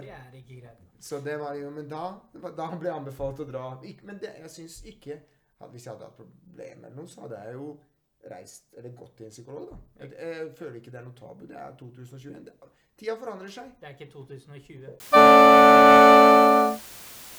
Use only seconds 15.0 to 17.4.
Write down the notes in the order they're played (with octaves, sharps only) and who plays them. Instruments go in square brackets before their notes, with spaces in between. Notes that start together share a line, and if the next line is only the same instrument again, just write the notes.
[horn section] A3 C#4 D5 F#5